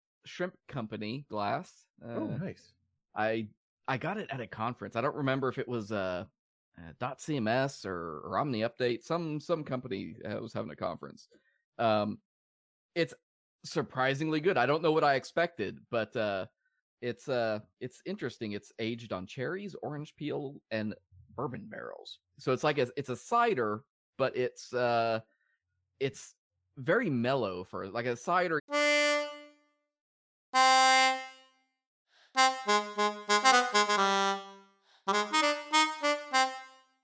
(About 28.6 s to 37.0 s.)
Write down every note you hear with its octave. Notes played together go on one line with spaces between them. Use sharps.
D4
C4
C4
G#3
G#3
G#3
C4
B3
G#3
G#3
G3
G3
G#3
D#4
D4
D#4
D4
C4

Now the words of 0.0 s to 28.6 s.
Shrimp Company glass. Uh, oh, nice. I I got it at a conference. I don't remember if it was uh, uh dotCMS or, or OmniUpdate. Some some company uh, was having a conference. Um, it's surprisingly good. I don't know what I expected, but uh, it's uh it's interesting. It's aged on cherries, orange peel, and bourbon barrels. So it's like a, it's a cider, but it's uh it's very mellow for like a cider.